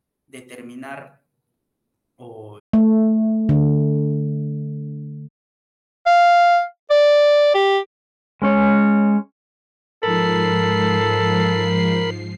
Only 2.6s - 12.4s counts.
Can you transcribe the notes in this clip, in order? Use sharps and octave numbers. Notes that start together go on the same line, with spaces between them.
A3
D3
F5
D5
G4
G#3 C#4 C#5
G#2 F3 A4 A#4 B5 C7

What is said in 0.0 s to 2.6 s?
determinar o